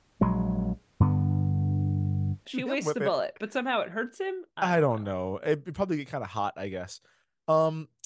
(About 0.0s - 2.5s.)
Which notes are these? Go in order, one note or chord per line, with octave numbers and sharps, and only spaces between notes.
A#1 F#3 G#3
G2 D3 B3